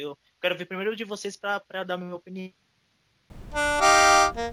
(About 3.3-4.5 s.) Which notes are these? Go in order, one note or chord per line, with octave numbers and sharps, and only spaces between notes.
D4
D#4 G4 F5
A#3